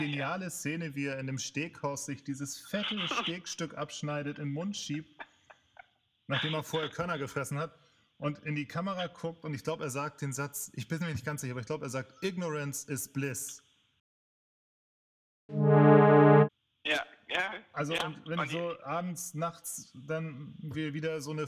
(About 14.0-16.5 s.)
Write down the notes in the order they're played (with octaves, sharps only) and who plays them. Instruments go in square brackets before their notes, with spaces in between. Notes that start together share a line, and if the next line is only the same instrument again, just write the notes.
[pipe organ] D3 G#3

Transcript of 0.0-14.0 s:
geniale ja. Szene, wie er in einem Steghaus sich dieses fette Stegstück abschneidet, in den Mund schiebt, nachdem er vorher Körner gefressen hat und in die Kamera guckt. Und ich glaube, er sagt den Satz, ich bin mir nicht ganz sicher, aber ich glaube, er sagt, Ignorance is bliss.